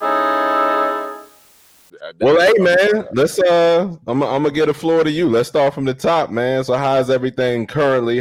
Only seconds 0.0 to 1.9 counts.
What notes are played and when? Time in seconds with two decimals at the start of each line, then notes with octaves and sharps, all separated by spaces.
0.02 G#3 C#4 D#4 E4 G#4 A4